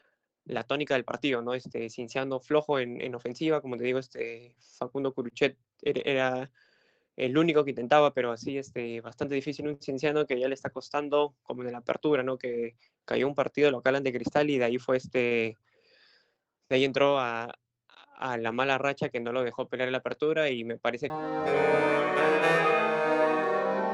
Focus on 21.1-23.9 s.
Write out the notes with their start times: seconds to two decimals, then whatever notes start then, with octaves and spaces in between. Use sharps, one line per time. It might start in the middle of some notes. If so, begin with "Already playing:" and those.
Already playing: D#3
21.21 C4
21.38 F#2
21.46 C#3
21.54 D3 D#4
21.70 B3
21.87 F#4
22.04 F#3
22.16 D3
22.20 D#3 E4
22.37 E3 C4
22.53 G#4
22.65 D#3
22.71 A3
22.87 D#4
23.05 B3
23.21 F#4
23.37 G3
23.54 C4
23.70 A3